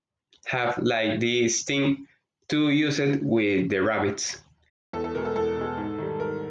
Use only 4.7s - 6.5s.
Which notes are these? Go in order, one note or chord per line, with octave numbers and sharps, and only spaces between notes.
E2 A4
A4
B2 G#3 A#4
A4
E2 A4
B2 G#3
G#2
D#3 G3
G#2 A#4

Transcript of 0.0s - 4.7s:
have like this thing to use it with the rabbits